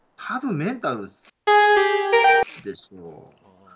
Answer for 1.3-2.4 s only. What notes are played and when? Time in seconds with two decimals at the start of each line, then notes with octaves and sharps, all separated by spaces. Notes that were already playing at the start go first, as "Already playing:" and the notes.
1.47 G#4
1.77 G4
2.13 A#4
2.24 G5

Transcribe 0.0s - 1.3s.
多分メンタル